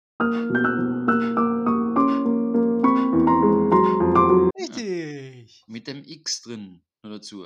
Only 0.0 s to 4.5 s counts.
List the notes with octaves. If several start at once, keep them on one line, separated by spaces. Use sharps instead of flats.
A#3 D#6 F6
B2 G6
E6 F#6
B2
A#3 E6 F#6
A#3 D6 E6
A#3 C#6 D#6
C#4 C6 D6
A#3
A#3
C4 B5 C#6
E2
A#5 C6
G#3
F#3 A#5 C6
F2
C6 D6
F#3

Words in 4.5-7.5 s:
Ja, Richtig. mit dem X drin nur dazu.